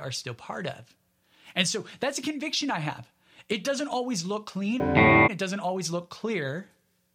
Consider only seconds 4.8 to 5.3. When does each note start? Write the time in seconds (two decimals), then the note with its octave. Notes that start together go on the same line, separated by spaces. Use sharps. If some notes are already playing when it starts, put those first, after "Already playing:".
Already playing: F2 D3 G3
4.97 A2